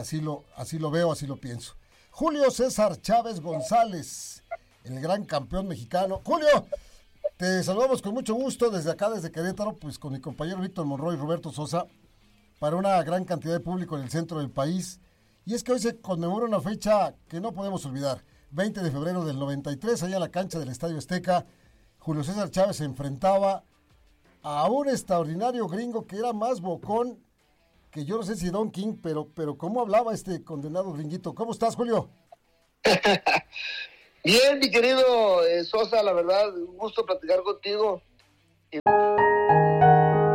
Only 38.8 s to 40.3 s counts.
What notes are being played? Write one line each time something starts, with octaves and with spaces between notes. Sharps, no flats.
G#3 G#5
G#3 A#5
D#3 G#5
D#3 F#5
G#3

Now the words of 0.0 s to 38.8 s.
así lo, así lo veo, así lo pienso. Julio César Chávez González, el gran campeón mexicano. Julio, te saludamos con mucho gusto desde acá, desde Querétaro, pues con mi compañero Víctor Monroy y Roberto Sosa, para una gran cantidad de público en el centro del país. Y es que hoy se conmemora una fecha que no podemos olvidar. 20 de febrero del 93, allá en la cancha del Estadio Azteca, Julio César Chávez se enfrentaba a un extraordinario gringo que era más bocón que yo no sé si Don King, pero, pero ¿cómo hablaba este condenado gringuito? ¿Cómo estás, Julio? Bien, mi querido eh, Sosa, la verdad, un gusto platicar contigo y